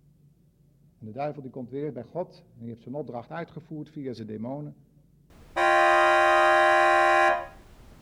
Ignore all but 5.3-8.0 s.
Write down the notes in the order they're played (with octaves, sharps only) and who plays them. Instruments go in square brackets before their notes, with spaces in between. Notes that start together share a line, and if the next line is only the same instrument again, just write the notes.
[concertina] F4 C#5 D#5 G5 B5 D#6